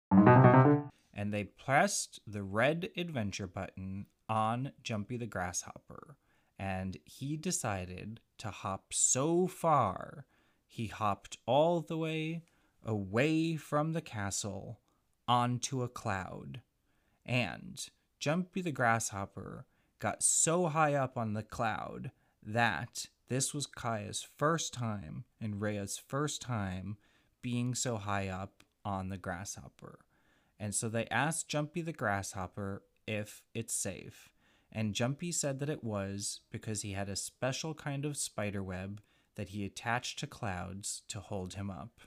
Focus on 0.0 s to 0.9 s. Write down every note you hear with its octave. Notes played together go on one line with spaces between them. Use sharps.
G2
G#2
B2
C3
B2
C3
D3